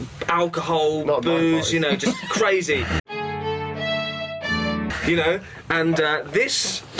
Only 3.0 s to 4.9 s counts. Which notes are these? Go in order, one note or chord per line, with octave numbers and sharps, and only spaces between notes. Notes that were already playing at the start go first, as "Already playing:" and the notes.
F#2 D3 A3 G#4
A4
E5
E2 D3 F#3 A3 D5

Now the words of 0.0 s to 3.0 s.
alcohol, Not booze, you know, just crazy,